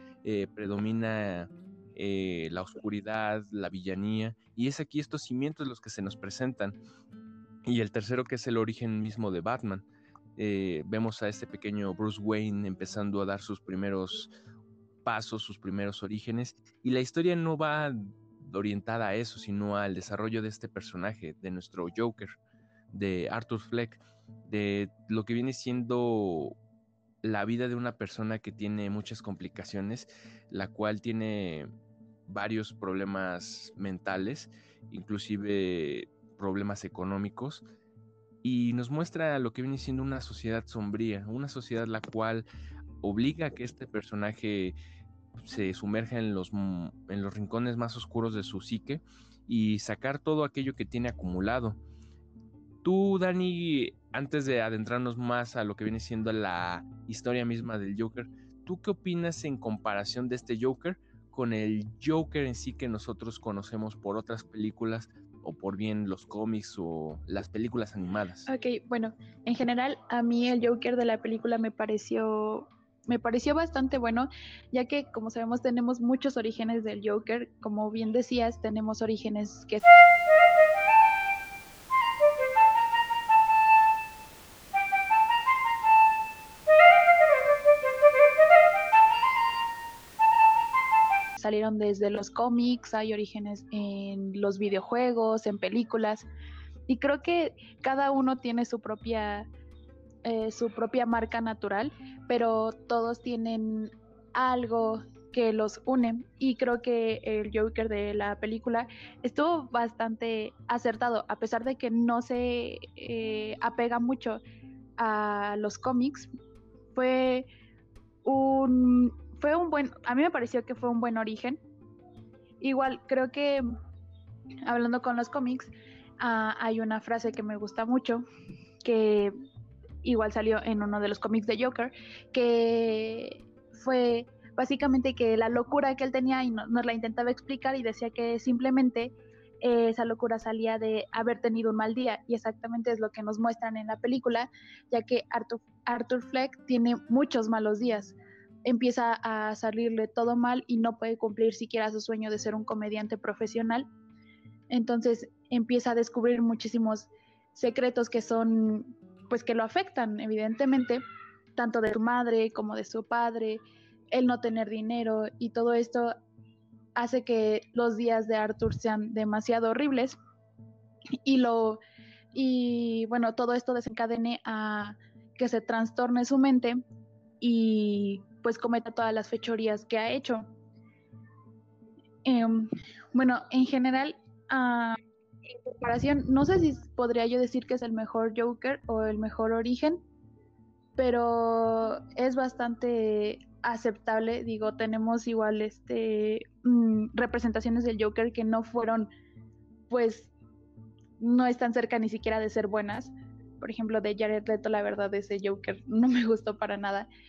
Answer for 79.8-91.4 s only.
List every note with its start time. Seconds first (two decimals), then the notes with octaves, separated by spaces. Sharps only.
79.83 F5
80.27 D#5
80.38 F5
80.56 D#5
80.74 G5
80.88 A5
81.02 G5
81.90 C6
82.01 A#5
82.20 D5
82.38 C5
82.55 A5
82.74 A#5
82.92 A#5
83.10 A#5
83.28 A5
83.47 A5
84.73 G5
84.92 G5
85.10 A5
85.28 A#5
85.46 C6
85.64 A#5
85.83 A5
86.67 D#5
86.79 F5
86.91 G5
87.05 F5
87.19 D#5
87.28 D5
87.33 C5
87.46 D5
87.65 D5
87.82 C5
88.01 D5
88.13 C5
88.19 D5
88.37 D#5
88.49 F5
88.55 D#5
88.73 G5
88.92 A5
89.10 A#5
89.23 C6
89.36 A#5
90.19 A5
90.31 A#5
90.37 A5
90.55 A#5
90.73 C6
90.91 A5
91.10 G5